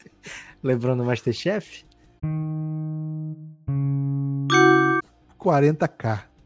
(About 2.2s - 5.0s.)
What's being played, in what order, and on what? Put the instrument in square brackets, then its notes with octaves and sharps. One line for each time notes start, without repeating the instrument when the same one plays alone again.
[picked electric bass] D#3
C#3
[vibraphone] E4 F#4 F#5 [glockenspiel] D6 G6 C#7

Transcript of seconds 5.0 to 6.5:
40k.